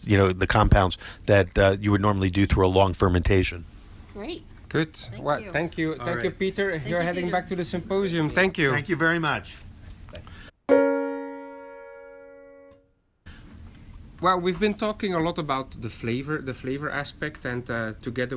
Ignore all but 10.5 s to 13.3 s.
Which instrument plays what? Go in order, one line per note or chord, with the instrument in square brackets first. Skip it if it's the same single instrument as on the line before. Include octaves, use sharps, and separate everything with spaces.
[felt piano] C#4 A#4